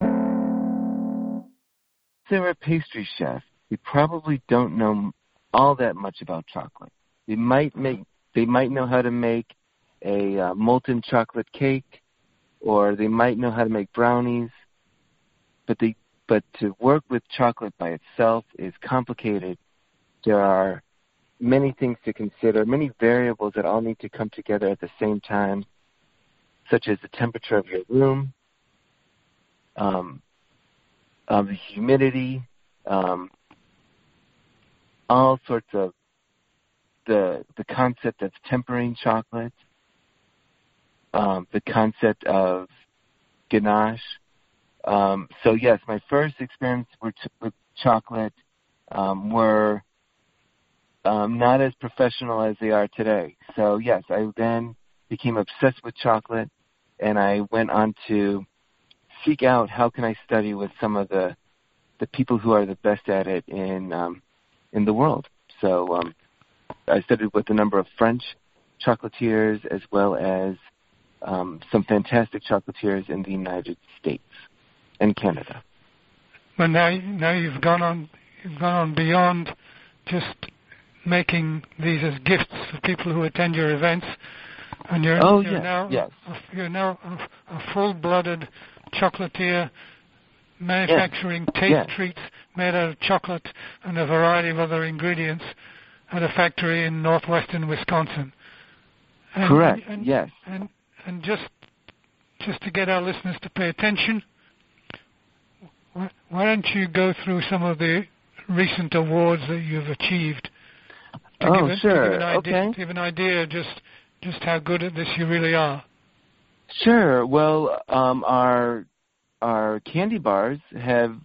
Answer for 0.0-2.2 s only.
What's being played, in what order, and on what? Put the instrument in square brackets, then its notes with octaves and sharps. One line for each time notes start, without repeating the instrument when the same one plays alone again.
[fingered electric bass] F#3 A3 C4